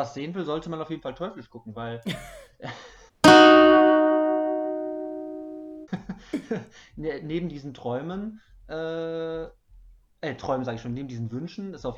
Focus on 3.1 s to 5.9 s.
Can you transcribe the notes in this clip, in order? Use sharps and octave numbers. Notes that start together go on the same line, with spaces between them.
D#4 F#4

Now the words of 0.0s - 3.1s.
das sehen will, sollte man auf jeden Fall teuflisch gucken, weil